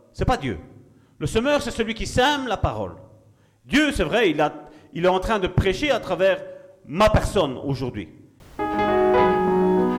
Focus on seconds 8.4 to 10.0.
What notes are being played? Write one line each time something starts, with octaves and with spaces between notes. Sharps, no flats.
D#4 G#4
G#3
G#4
D#4 F#4
G#3
B4
F#3 G#4
F#3
F#3
D#4
B3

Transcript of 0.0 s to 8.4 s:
C'est pas Dieu. Le semeur, c'est celui qui sème la parole. Dieu, c'est vrai, il, est en train de prêcher à travers ma personne aujourd'hui.